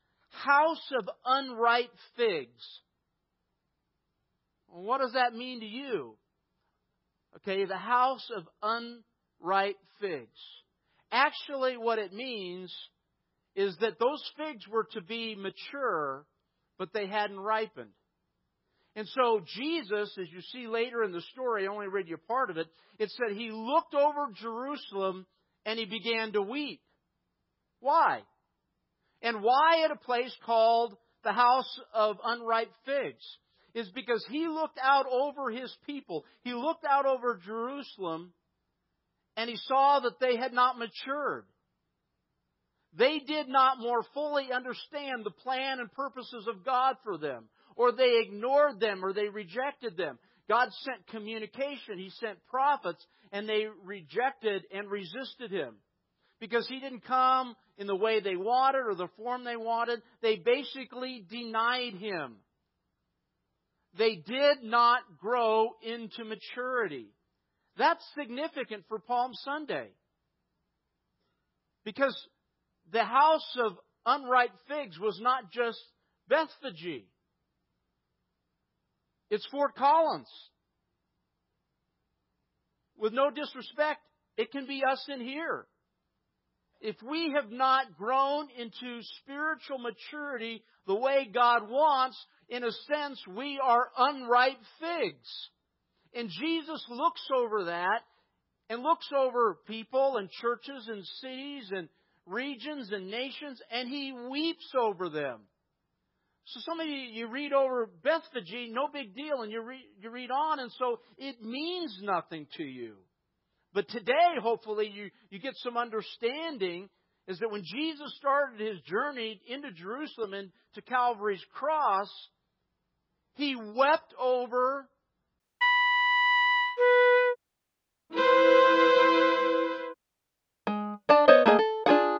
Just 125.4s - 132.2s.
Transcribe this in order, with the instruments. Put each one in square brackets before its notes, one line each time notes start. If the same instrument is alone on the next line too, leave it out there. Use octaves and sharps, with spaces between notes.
[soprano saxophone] B5
[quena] B4
[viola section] E4 B4 C5
[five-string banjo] G#3
D4 D5 A5
B3 C5 C#5 D#5
A3 A#3 G#4 D#5
A4
D4 F4 G#4 F#5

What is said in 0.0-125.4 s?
house of unripe figs. What does that mean to you? Okay, the house of unripe figs. Actually, what it means is that those figs were to be mature, but they hadn't ripened. And so Jesus, as you see later in the story, I only read you part of it, it said he looked over Jerusalem and he began to weep. Why? And why at a place called the house of unripe figs? Is because he looked out over his people. He looked out over Jerusalem and he saw that they had not matured. They did not more fully understand the plan and purposes of God for them, or they ignored them, or they rejected them. God sent communication, He sent prophets, and they rejected and resisted Him. Because He didn't come in the way they wanted or the form they wanted, they basically denied Him they did not grow into maturity. That's significant for Palm Sunday. Because the house of unripe figs was not just Bethphage. It's Fort Collins. With no disrespect, it can be us in here. If we have not grown into spiritual maturity the way God wants, in a sense, we are unripe figs. And Jesus looks over that and looks over people and churches and cities and regions and nations and he weeps over them. So some of you, you read over Bethphage, no big deal, and you you read on, and so it means nothing to you. But today, hopefully, you, you get some understanding is that when Jesus started his journey into Jerusalem and to Calvary's cross, he wept over